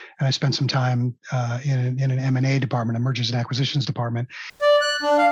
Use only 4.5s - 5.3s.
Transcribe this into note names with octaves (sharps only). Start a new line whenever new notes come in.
D5
F#6
D4
F5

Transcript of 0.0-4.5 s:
and I spent some time uh, in, in an M&A department, a mergers and acquisitions department.